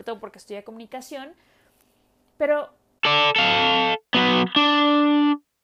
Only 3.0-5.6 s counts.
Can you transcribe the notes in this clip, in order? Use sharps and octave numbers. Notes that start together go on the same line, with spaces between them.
A4 D5
A4 F5
F#3 B3
D4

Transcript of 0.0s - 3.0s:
todo porque estudié comunicación. Pero